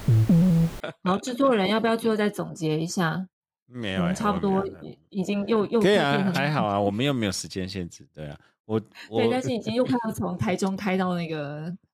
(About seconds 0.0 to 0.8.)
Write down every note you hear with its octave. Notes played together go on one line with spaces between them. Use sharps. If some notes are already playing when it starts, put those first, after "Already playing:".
A2
E3
F#3
E3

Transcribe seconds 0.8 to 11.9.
然后制作人要不要最后再总结一下？没有、欸，差不多已已经又又可以啊，还好啊，我们又没有时间限制，对啊，我我对，但是已经又快要从台中开到那个